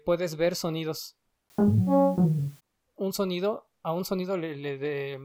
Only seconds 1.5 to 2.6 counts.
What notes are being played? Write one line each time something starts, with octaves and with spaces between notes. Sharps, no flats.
G#3
A2
F#3
C#4
F#3
E3
D#3
C#3